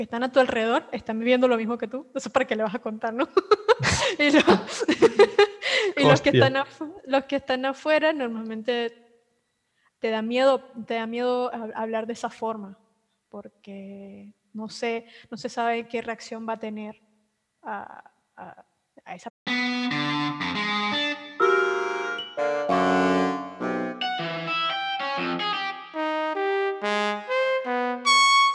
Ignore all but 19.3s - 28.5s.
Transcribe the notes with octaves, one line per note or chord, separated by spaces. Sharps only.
B3
D3
F2
G#3
D4
G#2 A#3 F#4 G4 A#4 E6
F#7
D3 A#3 D5
F#2 D3 F5 C#6
B1 C3
F#5
E3
E4
G5
C#4
F2
G#4
G4
D#4
G4
G#3
C5
B3
C#6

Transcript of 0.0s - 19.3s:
que están a tu alrededor están viviendo lo mismo que tú, eso para qué le vas a contar, ¿no? y, los, que están los que están afuera normalmente te da miedo, te da miedo hablar de esa forma, porque no, sé, no se sabe qué reacción va a tener a, esa